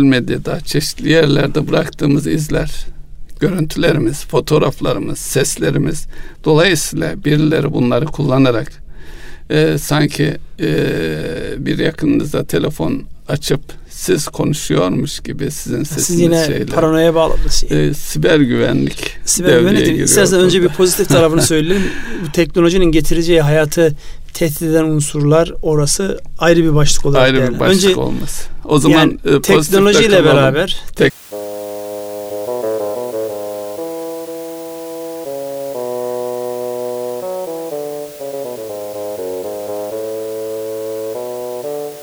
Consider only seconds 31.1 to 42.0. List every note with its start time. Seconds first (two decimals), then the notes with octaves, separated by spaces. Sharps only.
31.32 G#2
32.31 G#2
32.47 B2
32.62 A2
32.80 G#2
32.96 B2
33.12 A2
33.29 G#2
33.78 E3
34.27 E3
35.25 C#3
35.74 B2
37.22 F#3
37.47 E3
37.71 D3
38.20 C#3
38.33 C#3
38.44 B2
38.57 A2
38.69 G#2
38.94 G#2
39.18 F#2
39.43 G#2
39.68 G#2
39.92 A2
41.14 B2
41.64 D3